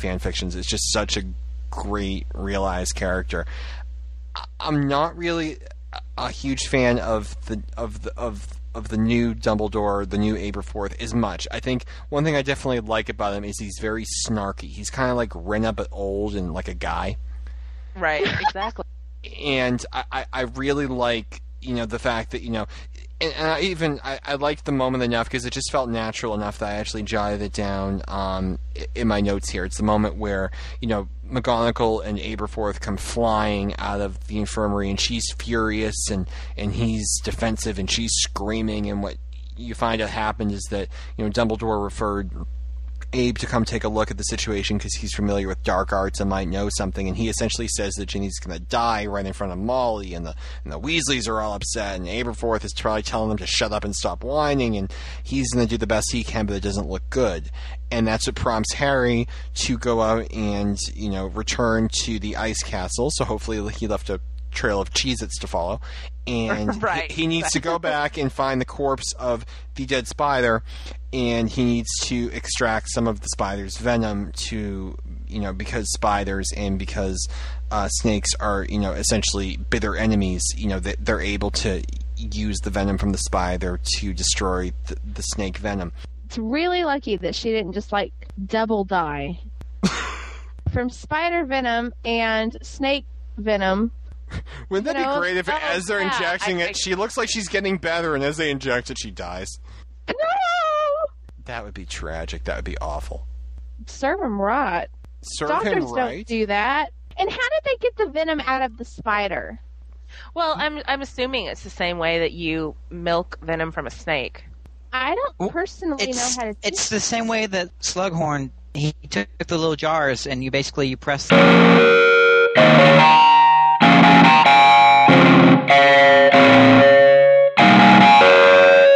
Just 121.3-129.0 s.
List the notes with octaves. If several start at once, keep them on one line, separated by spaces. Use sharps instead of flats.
F3 A#3 C#4 A#4 C#5
D#3 A#3 D#4 C5 D#5
C#5 F5
G5 A#5
F3 A#3 C#4 F5 G#5
F5 G#5
G5 A#5
F5 G#5
C#3 F3 C4
C#5 F5
A#2 G#3 C4 C#5 F5
C3 G3 A#3 D#4 F5 G#5
F5 G#5
F5 G#5
A#4 C#5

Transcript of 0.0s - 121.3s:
fan fictions, it's just such a great realized character. I'm not really a- a huge fan of the of the of of the new Dumbledore, the new Aberforth, as much. I think one thing I definitely like about him is he's very snarky. He's kind of like Rena but old and like a guy Right, exactly. and I, I, I really like you know the fact that you know and, and I even I, I liked the moment enough because it just felt natural enough that I actually jotted it down um, in my notes here. It's the moment where you know McGonagall and Aberforth come flying out of the infirmary, and she's furious, and and he's defensive, and she's screaming, and what you find out happened is that you know Dumbledore referred Abe to come take a look at the situation because he's familiar with dark arts and might know something. And he essentially says that Ginny's going to die right in front of Molly, and the and the Weasleys are all upset. And Aberforth is probably telling them to shut up and stop whining, and he's going to do the best he can, but it doesn't look good. And that's what prompts Harry to go out and you know return to the ice castle. So hopefully he left a trail of Cheez-Its to follow. And Right. he, he needs to go back and find the corpse of the dead spider, and he needs to extract some of the spider's venom to, you know, because spiders and because uh, snakes are, you know, essentially bitter enemies, you know, that they're able to use the venom from the spider to destroy the, the snake venom. It's really lucky that she didn't just like double die from spider venom and snake venom. Wouldn't that You know, be great if oh, as they're yeah, injecting I it, think- she looks like she's getting better, and as they inject it, she dies? No, That would be tragic. That would be awful. serve him right. Serve Doctors him don't right. do that. And how did they get the venom out of the spider? Well, I'm I'm assuming it's the same way that you milk venom from a snake. I don't Well, personally know It's how to. it's the same way that Slughorn he took the little jars and you basically you press